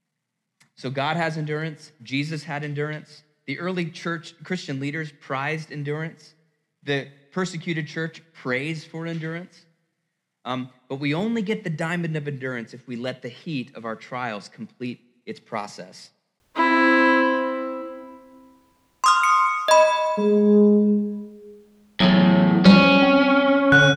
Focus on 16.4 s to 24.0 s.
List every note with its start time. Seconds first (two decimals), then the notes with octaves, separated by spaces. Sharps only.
16.56 C4 E4
19.04 C6 D#6 F6
19.23 C#7
19.68 D#5 B5
20.18 G#3
22.00 E2 A2 F#3
22.65 F3 G3 C#4
23.02 C4
23.72 D3 F#6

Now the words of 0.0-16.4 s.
So God has endurance, Jesus had endurance. The early church Christian leaders prized endurance. The persecuted church prays for endurance. Um, but we only get the diamond of endurance if we let the heat of our trials complete its process.